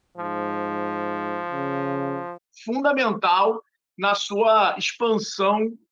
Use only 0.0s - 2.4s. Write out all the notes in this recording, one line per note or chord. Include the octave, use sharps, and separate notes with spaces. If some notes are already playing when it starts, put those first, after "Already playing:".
G#2 F3
C#3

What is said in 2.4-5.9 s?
fundamental na sua expansão